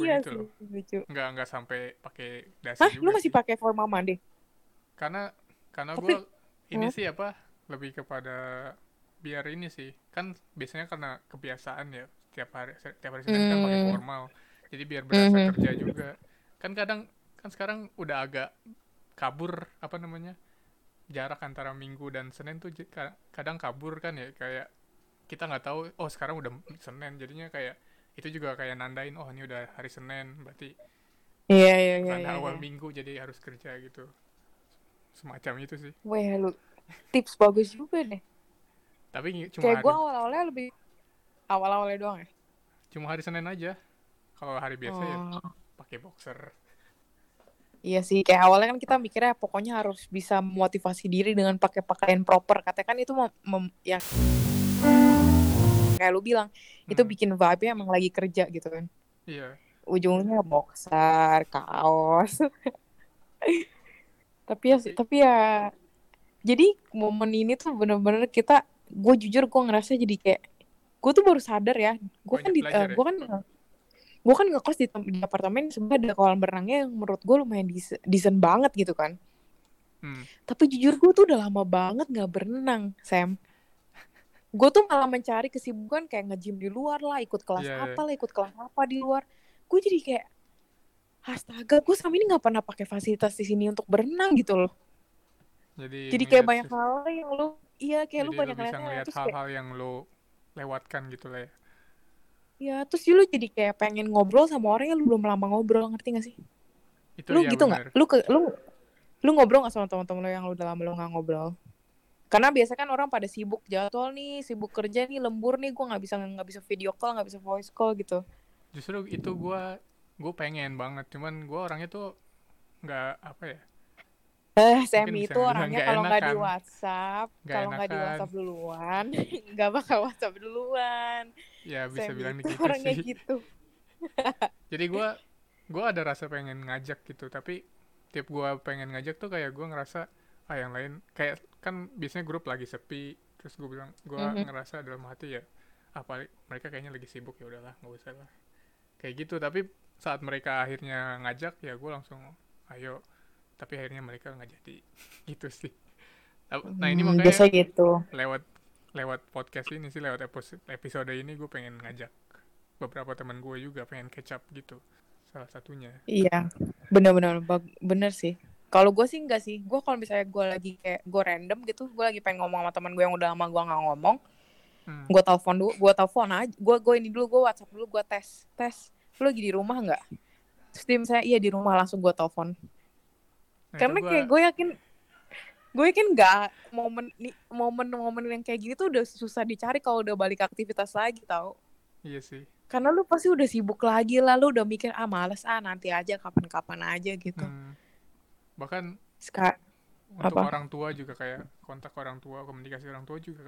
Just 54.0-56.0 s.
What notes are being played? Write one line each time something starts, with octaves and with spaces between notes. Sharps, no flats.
B1
G1
B3 D4
E2
G#1 A#2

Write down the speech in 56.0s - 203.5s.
kayak lu bilang, itu Hmm, bikin vibe-nya emang lagi kerja gitu kan. iya Ujungnya boxer, kaos. tapi ya Tapi- tapi ya jadi momen ini tuh bener-bener kita gue jujur gue ngerasa jadi kayak gue tuh baru sadar ya gue kan Banyak di belajar ya? gue kan gue kan ngekos di, di apartemen sebenarnya ada kolam renangnya yang menurut gue lumayan decent banget gitu kan Hmm. tapi jujur gue tuh udah lama banget nggak berenang Sam gue tuh malah mencari kesibukan kayak nge-gym di luar lah ikut kelas Iya, iya. apa lah ikut kelas apa di luar gue jadi kayak astaga gue selama ini nggak pernah pakai fasilitas di sini untuk berenang gitu loh Jadi, jadi kayak banyak hal yang lu iya kayak lu jadi banyak bisa ngeliatnya ngeliat terus kayak hal-hal yang lu lewatkan gitu lah ya. ya terus lu jadi kayak pengen ngobrol sama orang yang lu belum lama ngobrol ngerti gak sih? Itu lu ya gitu nggak? lu ke lu lu ngobrol nggak sama teman-teman lu yang lu udah lama lu nggak ngobrol? Karena biasa kan orang pada sibuk jadwal nih sibuk kerja nih lembur nih gue nggak bisa nggak bisa video call nggak bisa voice call gitu. Justru itu gua gue pengen banget, cuman gua orangnya tuh nggak apa ya, eh bisa itu orangnya kalau nggak di. WhatsApp kalau nggak di. WhatsApp duluan nggak bakal WhatsApp duluan ya bisa Sam bilang itu gitu orangnya sih. gitu Jadi gua gua ada rasa pengen ngajak gitu, tapi tiap gua pengen ngajak tuh kayak gua ngerasa ah yang lain kayak kan biasanya grup lagi sepi, terus gua bilang gua Mhm. ngerasa dalam hati ya apa mereka kayaknya lagi sibuk ya udahlah nggak usah lah kayak gitu tapi saat mereka akhirnya ngajak ya gue langsung ayo tapi akhirnya mereka nggak jadi gitu sih nah ini Hmm, makanya gitu lewat lewat podcast ini sih lewat episode ini gue pengen ngajak beberapa teman gue juga pengen catch up gitu salah satunya Iya, bener-bener bag- bener sih. Kalau gue sih enggak sih. Gue kalau misalnya gue lagi kayak gue random gitu, gue lagi pengen ngomong sama teman gue yang udah lama gue nggak ngomong, hmm. gue telepon dulu, gue telepon aja, gue gue ini dulu, gue WhatsApp dulu, gue tes, tes. Lu lagi di rumah nggak? Terus dia misalnya iya di rumah langsung gue telepon. Nah, Karena gua- kayak gue yakin, gue yakin nggak momen momen-momen yang kayak gini tuh udah susah dicari kalau udah balik aktivitas lagi tau. iya sih Karena lu pasti udah sibuk lagi lah, lu udah mikir ah males ah nanti aja kapan-kapan aja gitu. Hmm. bahkan Ska- untuk Apa? orang tua juga kayak kontak orang tua komunikasi orang tua juga